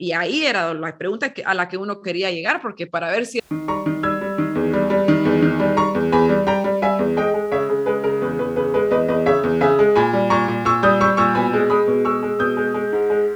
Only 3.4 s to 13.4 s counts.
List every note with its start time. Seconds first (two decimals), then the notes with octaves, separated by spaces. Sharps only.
3.51 D#3
3.68 G3 A#5 C#6
3.86 D#3
4.03 G3 E6 G#6
4.21 G3
4.38 D#3
4.55 E2
4.73 G3
4.90 G3
5.08 D#3
5.25 E2
5.42 D#3
5.60 G3
5.77 G3 A#5 C#6
5.95 E2
6.12 E2 G#5 B5
6.29 G3
6.47 G3 G5 A#5
6.64 G3
6.82 G3 E5 G#5
6.99 E2
7.17 G#3 D#5 G5
7.34 G#3
7.52 C#3 C#5 E5
7.69 C#3
7.86 G#3 B4
8.04 C#3 A#4
8.22 E2 B4
8.39 E2 B4
8.56 C#3 B4
8.74 G#3 B4
8.91 E2 B4 D#5
9.08 E2 B4 D#5
9.26 C#3 C#5 E5
9.44 E2
9.61 C#3 E5 G#5
9.79 G#3
9.95 A#2 G#5 B5
10.13 G3
10.30 A#2 A#5 C#6
10.48 A#2
10.65 A#2 C#6 E6
10.83 G3 D#6 G6
11.01 G3 C#6 E6
11.17 A#2 C#6 E6
11.35 B2 G#5 B5
11.53 G#3
11.70 G#3 B5 D#6
11.88 B2
12.05 G#3 C#6 E6
12.23 G#3
12.39 B2 D#6 G6
12.57 G#3
12.74 G#3
12.93 G#2
13.10 G#3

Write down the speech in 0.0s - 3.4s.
Y ahí era la pregunta a la que uno quería llegar, porque para ver si